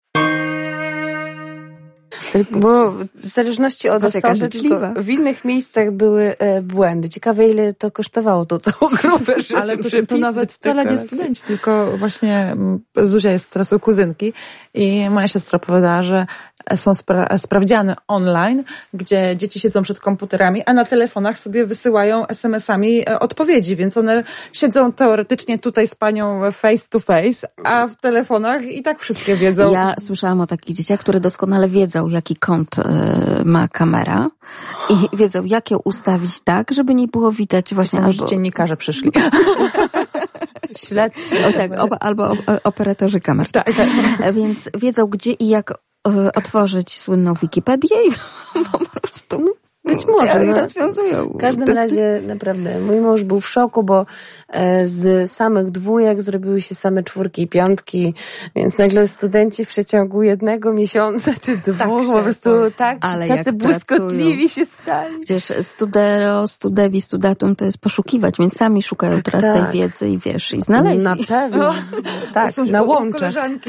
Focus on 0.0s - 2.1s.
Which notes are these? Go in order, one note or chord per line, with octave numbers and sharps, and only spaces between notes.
D#3 D#4 C5 C#6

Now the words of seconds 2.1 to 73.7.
Bo w zależności od osoby, tylko w innych miejscach były e, błędy. Ciekawe, ile to kosztowało tą całą grupę, Ale to, to nawet wcale nie studenci, tylko właśnie mm, Zuzia jest teraz u kuzynki i moja siostra powiedziała, że są spra sprawdziany online, gdzie dzieci siedzą przed komputerami, a na telefonach sobie wysyłają SMS-ami e, odpowiedzi, więc one siedzą teoretycznie tutaj z panią face to face, a w telefonach i tak wszystkie wiedzą. Ja słyszałam o takich dzieciach, które doskonale wiedzą, jaki kąt y, ma kamera i wiedzą, jak ją ustawić tak, żeby nie było widać właśnie... Albo... Dziennikarze przyszli. Śledź. O, tak, albo operatorzy kamer. Tak. Więc wiedzą, gdzie i jak E, otworzyć słynną Wikipedię i po prostu być może. No. rozwiązują. W każdym razie naprawdę mój mąż był w szoku, bo e, z samych dwójek zrobiły się same czwórki i piątki, więc nagle studenci w przeciągu jednego miesiąca czy dwóch tak po prostu tak, Ale tacy błyskotliwi się stali. Przecież studero, studewi, studatum to jest poszukiwać, więc sami szukają tak, teraz tak. tej wiedzy i wiesz, i znaleźli. Na pewno. tak, na łączach.